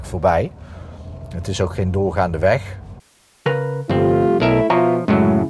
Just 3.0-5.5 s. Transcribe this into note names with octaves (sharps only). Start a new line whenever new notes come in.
C#3 A#4 B4
G1 C2 F2 A3 C4 F4 G4
B1 A3 E4 A#4 E5
B2 F3 F4 C#5 E5 A#5
F#2 A2 C#3 F#3 G#3 E4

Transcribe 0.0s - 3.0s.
voorbij. Het is ook geen doorgaande weg